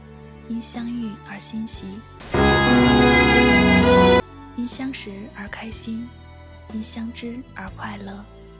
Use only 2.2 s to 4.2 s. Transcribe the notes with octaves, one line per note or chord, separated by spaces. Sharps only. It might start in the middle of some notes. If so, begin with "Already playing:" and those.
C#2 G#4
C#2
B2
C#2 G#4
B3
C#2
B3
F#2
F#2
F#2 B4
F#3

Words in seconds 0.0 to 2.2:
因相遇而欣喜，